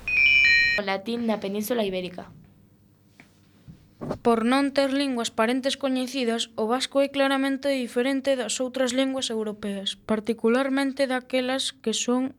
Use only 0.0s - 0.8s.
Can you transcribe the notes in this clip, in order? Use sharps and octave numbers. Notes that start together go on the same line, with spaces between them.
D#7
D7
F#7
D7
A#6